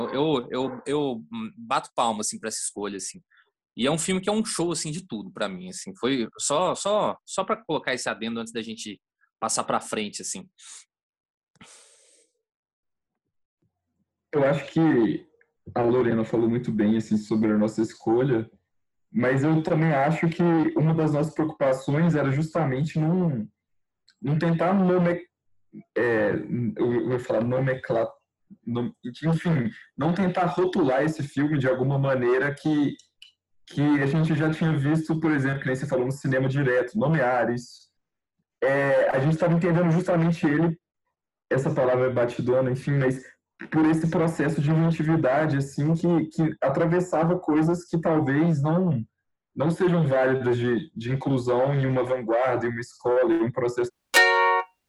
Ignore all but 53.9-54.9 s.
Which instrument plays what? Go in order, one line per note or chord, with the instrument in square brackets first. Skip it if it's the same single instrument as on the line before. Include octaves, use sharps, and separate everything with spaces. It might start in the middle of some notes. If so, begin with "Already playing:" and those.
[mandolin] F#4 A#4 C#5